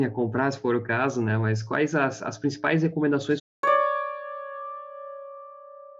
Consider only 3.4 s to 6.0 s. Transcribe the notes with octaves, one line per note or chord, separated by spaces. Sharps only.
C#5 D5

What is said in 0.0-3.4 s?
a comprar, se for o caso, né? Mas quais as, as principais recomendações